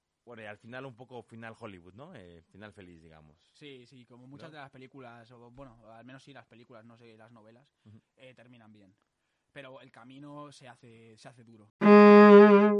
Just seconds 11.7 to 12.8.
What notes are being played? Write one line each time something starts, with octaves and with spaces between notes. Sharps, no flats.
G#3